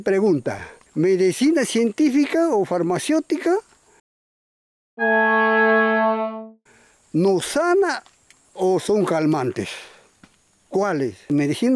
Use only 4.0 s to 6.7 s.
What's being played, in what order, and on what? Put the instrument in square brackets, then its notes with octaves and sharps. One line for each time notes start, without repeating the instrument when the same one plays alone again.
[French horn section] A3 [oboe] G#5